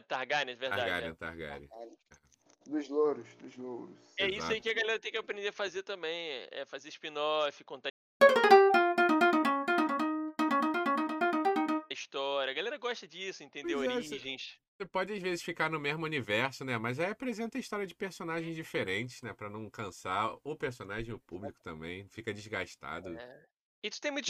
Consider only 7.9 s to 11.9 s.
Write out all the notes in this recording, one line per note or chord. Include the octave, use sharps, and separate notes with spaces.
C#5
C5
A#4
G#4
G4
F4
F4
D#4
F4
D#4
C#4
F4
D#4
C#4
D#4
D#4
C#4
D#4
F4
C#4
D#4
D#4
F4
D#4
G4
D#4
D#4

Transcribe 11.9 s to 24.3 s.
história. A galera gosta disso, entender Pois é, você- origens. Você pode às vezes ficar no mesmo universo, né? Mas aí apresenta a história de personagens diferentes, né? Pra não cansar o personagem e o público também. Fica desgastado. É. E tu tem muita